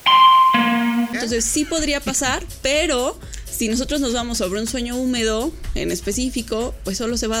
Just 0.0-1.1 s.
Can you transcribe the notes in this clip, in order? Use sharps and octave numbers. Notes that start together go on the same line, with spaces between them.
C6
A#3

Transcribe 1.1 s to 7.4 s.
Entonces sí podría pasar, pero si nosotros nos vamos sobre un sueño húmedo en específico, pues solo se va a